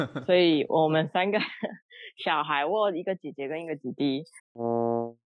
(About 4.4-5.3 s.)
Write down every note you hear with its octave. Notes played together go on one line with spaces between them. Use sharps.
A#2